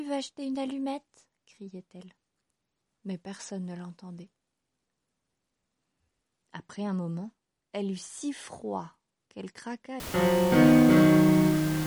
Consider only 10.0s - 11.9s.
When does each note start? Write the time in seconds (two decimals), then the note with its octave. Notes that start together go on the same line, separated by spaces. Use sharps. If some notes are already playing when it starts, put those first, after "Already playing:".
10.14 F3 F#3
10.52 D#3 B3
10.89 D#3 F#3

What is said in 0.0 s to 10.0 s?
veut acheter une allumette? criait-elle. Mais personne ne l'entendait. Après un moment, elle eut si froid qu'elle craqua